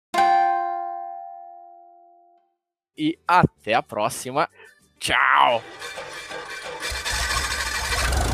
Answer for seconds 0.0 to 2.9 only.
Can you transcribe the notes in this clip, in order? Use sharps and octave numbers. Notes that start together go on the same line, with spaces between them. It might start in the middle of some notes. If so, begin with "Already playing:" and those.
F4 G5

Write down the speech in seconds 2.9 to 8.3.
E até a próxima. Tchau!